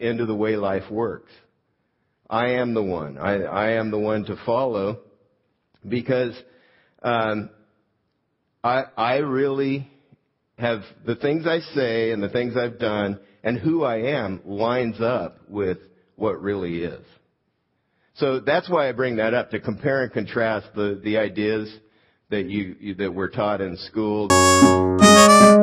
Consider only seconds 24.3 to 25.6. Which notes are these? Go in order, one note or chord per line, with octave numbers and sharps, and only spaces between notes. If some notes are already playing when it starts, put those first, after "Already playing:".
Already playing: F#2 C#5
F#2
G#3 D#5
C#5
D5
G#3